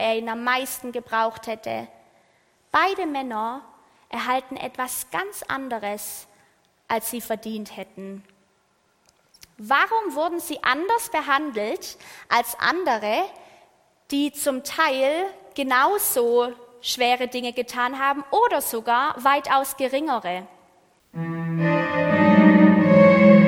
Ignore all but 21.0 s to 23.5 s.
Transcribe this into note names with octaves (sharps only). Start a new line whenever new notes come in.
E3
E3 D4 C5 D#5
G#2 F#3 G3 A3 D4 D#4
E3 F#3 G#3 C5 C#5